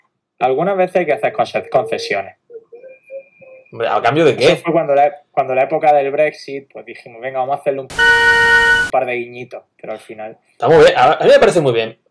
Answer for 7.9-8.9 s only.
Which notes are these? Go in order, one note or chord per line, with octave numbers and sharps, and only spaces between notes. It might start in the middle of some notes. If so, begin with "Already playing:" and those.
A#4 F#6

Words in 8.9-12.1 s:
par de guiñitos. Pero al final, Está muy bien, a mí me parece muy bien.